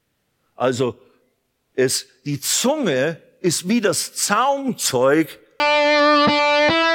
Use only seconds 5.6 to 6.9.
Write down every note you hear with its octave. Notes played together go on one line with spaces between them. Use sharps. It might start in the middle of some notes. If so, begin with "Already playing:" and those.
Already playing: D4
D4
E4